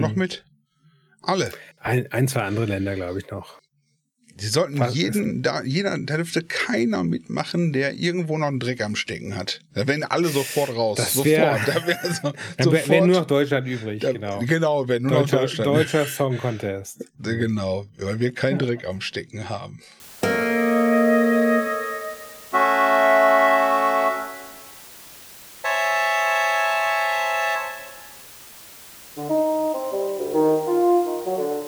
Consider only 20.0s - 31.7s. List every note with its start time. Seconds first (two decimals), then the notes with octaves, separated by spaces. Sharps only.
20.23 A#3 A4 C#5 D#5
22.53 A3 C#4 F#4 E5
25.64 C5 C#5 E5 G#5 A5
29.17 D3
29.29 D#4
29.74 C4
29.92 G3
30.18 D2
30.33 D#3
30.67 F4
31.06 D#3
31.25 F#3
31.38 D3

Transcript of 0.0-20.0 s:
noch mit? Alle. Ein, ein, zwei andere Länder, glaube ich, noch. Die sollten Was jeden, da, jeder, da dürfte keiner mitmachen, der irgendwo noch einen Dreck am Stecken hat. Da wären alle sofort raus. Das sofort. wär- da wäre so, Dann wäre wär nur noch sofort. Deutschland übrig, da, genau. genau, wäre nur Deutscher, noch Deutschland. Deutscher Song Contest. Genau, weil wir keinen. Dreck am Stecken haben.